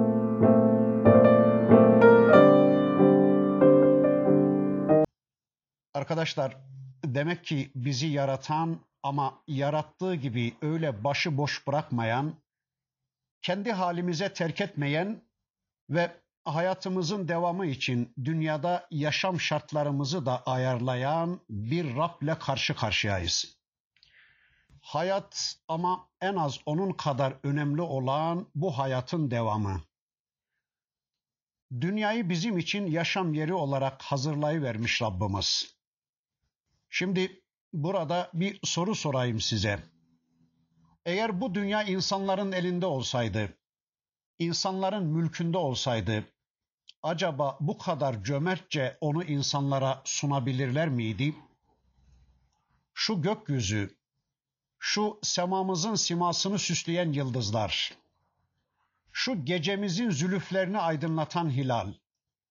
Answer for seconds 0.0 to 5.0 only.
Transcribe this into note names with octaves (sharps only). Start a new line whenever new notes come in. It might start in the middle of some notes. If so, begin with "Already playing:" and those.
Already playing: A#2 A3 C4
A#2 A3 C4
A#2 A3 C4 D5
C5
D5
A#2 A3 C4
A#4
D#5
D3 G3 C4 D5
D3 G3 C4
D3 G3 C4 C5
C5
D5
D3 G3 C4
D#3 D#5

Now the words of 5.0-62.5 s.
Arkadaşlar, demek ki bizi yaratan ama yarattığı gibi öyle başı boş bırakmayan, kendi halimize terk etmeyen ve hayatımızın devamı için dünyada yaşam şartlarımızı da ayarlayan bir Rab'le karşı karşıyayız. Hayat ama en az onun kadar önemli olan bu hayatın devamı. Dünyayı bizim için yaşam yeri olarak hazırlayıvermiş Rabbimiz. Şimdi burada bir soru sorayım size. Eğer bu dünya insanların elinde olsaydı, insanların mülkünde olsaydı, acaba bu kadar cömertçe onu insanlara sunabilirler miydi? Şu gökyüzü, şu semamızın simasını süsleyen yıldızlar, şu gecemizin zülüflerini aydınlatan hilal,